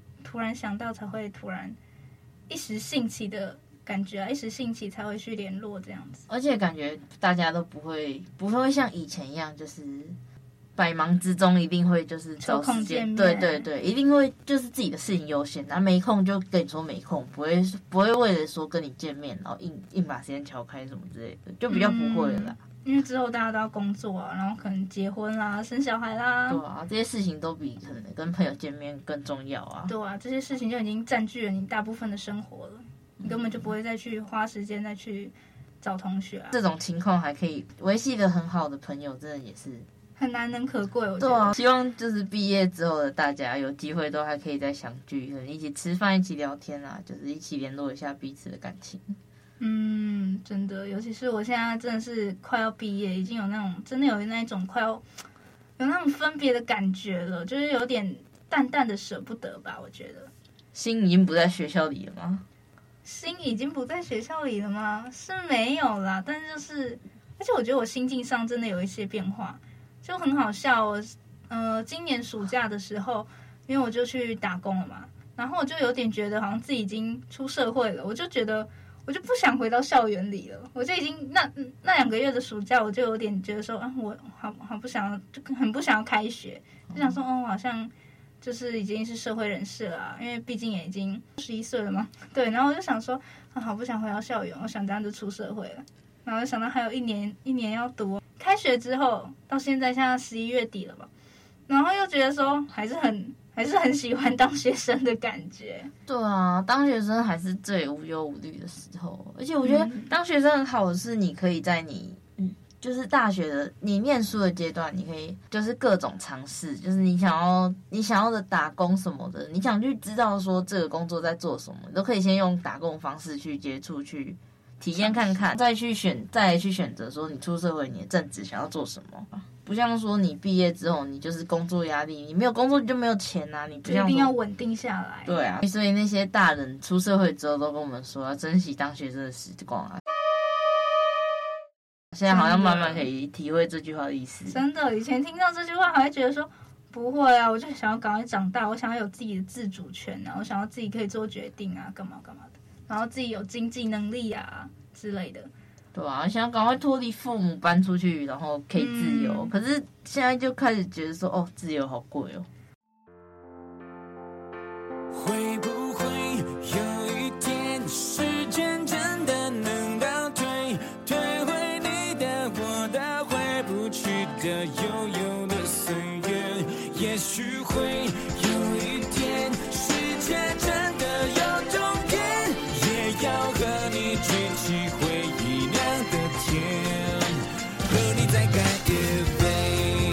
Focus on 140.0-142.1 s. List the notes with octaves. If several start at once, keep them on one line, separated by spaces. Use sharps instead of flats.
D5 D#5